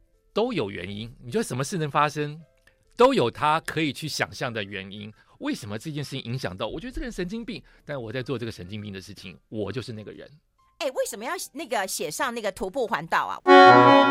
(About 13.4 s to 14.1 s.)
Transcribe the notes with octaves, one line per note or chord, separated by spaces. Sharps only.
C#4 F#4
B2
C#4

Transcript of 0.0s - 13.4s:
都有原因。你觉得什么事能发生，都有他可以去想象的原因。为什么这件事情影响到？我觉得这个人神经病，但我在做这个神经病的事情，我就是那个人。哎，为什么要那个写上那个徒步环岛啊？